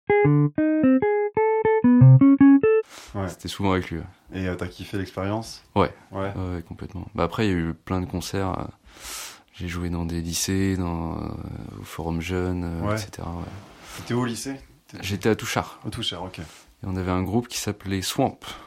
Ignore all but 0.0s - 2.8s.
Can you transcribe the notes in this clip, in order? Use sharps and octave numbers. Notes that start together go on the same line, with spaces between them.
G#4
D3
D#4
C4
G#4
A4
A4
B3
C3
C#4
C#4
A4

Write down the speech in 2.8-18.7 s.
Ouais. C'était souvent avec lui. Et t'as kiffé l'expérience? Ouais. Ouais. Ouais, ouais, complètement. Bah après, il y a eu plein de concerts. J'ai joué dans des lycées, dans euh, au Forum Jeune, euh, Ouais. etc. ouais. T'étais au lycée? J'étais à Touchard Au Toucher, ok. et on avait un groupe qui s'appelait Swamp.